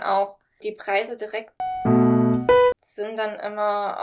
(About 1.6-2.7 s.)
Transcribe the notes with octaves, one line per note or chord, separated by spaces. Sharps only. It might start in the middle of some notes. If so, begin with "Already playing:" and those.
Already playing: F#5
B2 A3
B4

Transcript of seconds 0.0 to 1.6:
auch. Die Preise direkt